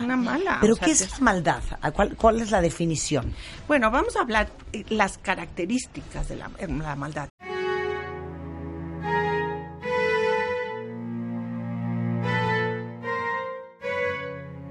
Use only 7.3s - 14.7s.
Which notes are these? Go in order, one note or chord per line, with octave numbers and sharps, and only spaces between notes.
E2 C#3 E3 F#4 G#4
G#4 A#4
A4 B4
A#2 F3
A4 B4
A#4 C5
F2 C#3 F3 B4 C#5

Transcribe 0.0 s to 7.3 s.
Es una mala, Pero o sea, ¿qué es es- la maldad? ¿A ¿Cuál, ¿Cuál es la definición? Bueno, vamos a hablar eh, las características de la, eh, la maldad.